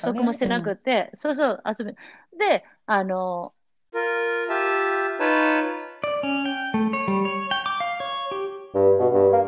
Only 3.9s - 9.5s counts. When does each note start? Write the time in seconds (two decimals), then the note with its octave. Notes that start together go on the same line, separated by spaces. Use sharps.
3.94 F4 A#4
4.49 F4 G4 E5 A5
5.20 D#4 F4 B4 C#5 A5
6.04 D5
6.23 C#4
6.45 G5
6.74 A3
6.93 C#5
7.08 G3
7.25 C#5
7.51 G5
7.66 D6
7.80 F5
8.00 C#5
8.31 G4
8.75 G2
8.99 B2
9.13 G2
9.33 A#3